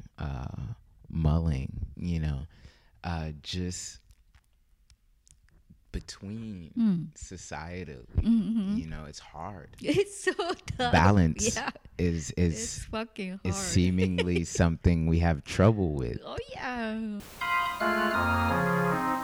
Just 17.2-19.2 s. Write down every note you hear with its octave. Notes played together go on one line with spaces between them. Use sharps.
F5 B5 C6 D#6 G6
G#3 A3 F4 F5 F6 F#6
F2 A#3 D#6 F6
C#3 F3 G#4
C4 D#4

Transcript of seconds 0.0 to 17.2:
uh mulling you know uh just between Mm. societally Mhm. you know it's hard It's so tough. balance Yeah. is It's is fucking hard. is seemingly something we have trouble with Oh yeah.